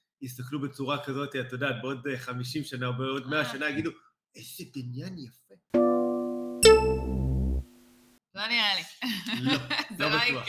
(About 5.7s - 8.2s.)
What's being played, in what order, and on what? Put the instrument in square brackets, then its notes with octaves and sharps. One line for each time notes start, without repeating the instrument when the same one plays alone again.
[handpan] B3 F4 D5
[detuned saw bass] C2 [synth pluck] A4 E7